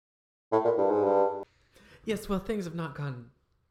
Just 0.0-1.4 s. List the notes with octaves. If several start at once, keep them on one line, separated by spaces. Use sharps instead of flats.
A2
A#2
G2
G#2
G2